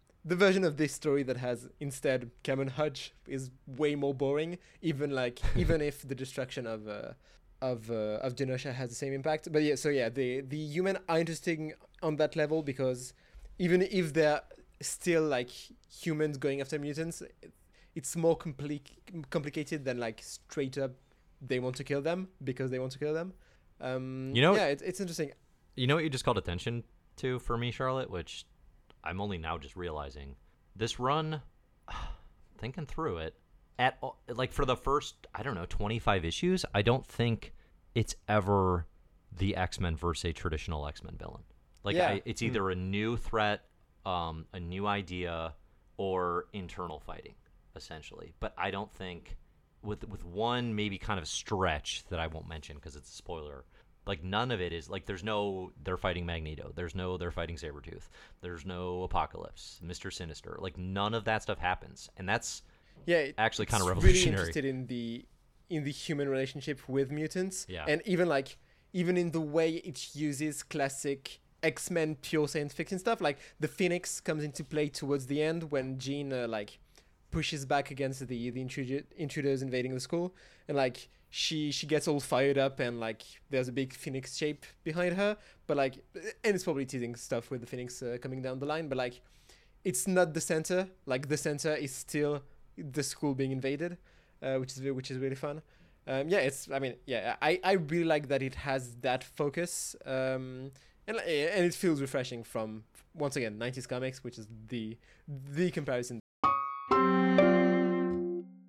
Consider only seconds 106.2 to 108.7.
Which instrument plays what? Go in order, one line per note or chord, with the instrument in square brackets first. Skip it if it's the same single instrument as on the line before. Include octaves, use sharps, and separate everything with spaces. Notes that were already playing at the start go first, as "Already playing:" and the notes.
[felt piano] C#6 D#6
[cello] F#3 C4 [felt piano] G4 C6 E6
[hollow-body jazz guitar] F4 D5